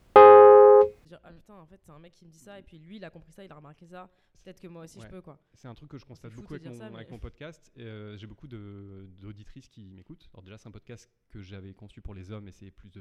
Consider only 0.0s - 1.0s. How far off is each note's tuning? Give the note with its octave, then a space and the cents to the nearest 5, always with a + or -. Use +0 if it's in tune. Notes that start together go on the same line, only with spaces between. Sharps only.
G#4 +0 C5 +0